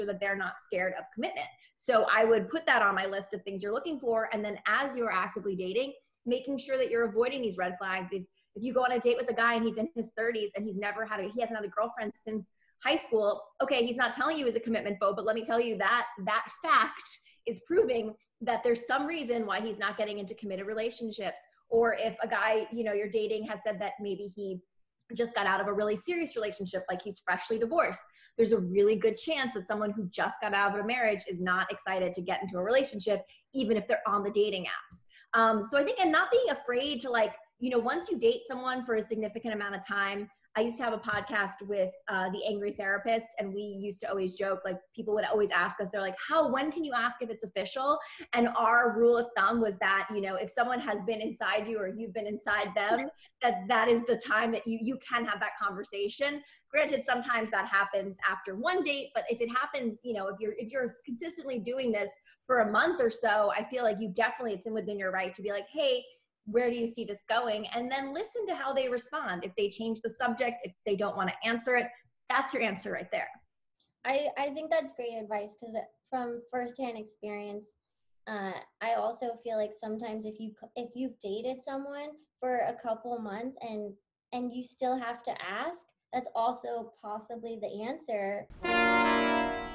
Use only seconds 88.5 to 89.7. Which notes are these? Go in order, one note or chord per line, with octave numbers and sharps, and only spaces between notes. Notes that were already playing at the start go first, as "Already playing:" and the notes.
F#3 A#3 D4 F4
E4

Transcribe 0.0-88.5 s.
that they're not scared of commitment. So i would put that on my list of things you're looking for and then as you're actively dating making sure that you're avoiding these red flags. If if you go on a date with a guy and he's in his 30s and he's never had a he hasn't had a girlfriend since high school, okay, he's not telling you he's a commitment phobe, but let me tell you that that fact is proving that there's some reason why he's not getting into committed relationships. Or if a guy, you know, you're dating has said that maybe he just got out of a really serious relationship, like he's freshly divorced, there's a really good chance that someone who just got out of a marriage is not excited to get into a relationship, even if they're on the dating apps. Um, so I think, and not being afraid to like, you know, once you date someone for a significant amount of time, I used to have a podcast with uh, the Angry Therapist, and we used to always joke like people would always ask us, they're like, "How? When can you ask if it's official?" And our rule of thumb was that you know if someone has been inside you or you've been inside them, that that is the time that you you can have that conversation. Granted, sometimes that happens after one date, but if it happens, you know, if you're if you're consistently doing this for a month or so, I feel like you definitely it's in within your right to be like, "Hey." Where do you see this going? And then listen to how they respond. If they change the subject if they don't want to answer it that's your answer right there. I i think that's great advice because from firsthand experience uh, i also feel like sometimes if you if you've dated someone for a couple months and and you still have to ask that's also possibly the answer.